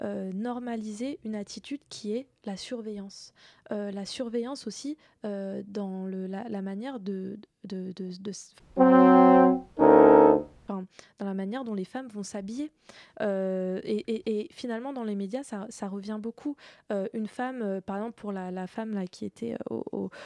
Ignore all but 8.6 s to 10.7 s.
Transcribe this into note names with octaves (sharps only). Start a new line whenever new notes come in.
F#3 C4
D2 C#4 D#4 A4 A#4